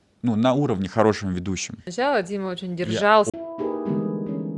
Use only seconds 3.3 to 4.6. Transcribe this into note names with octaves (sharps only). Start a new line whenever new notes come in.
E4
A#3 D#4 G4 G#4 A#4 B4
D3 E3 G3 G#3 B3
E3 C#4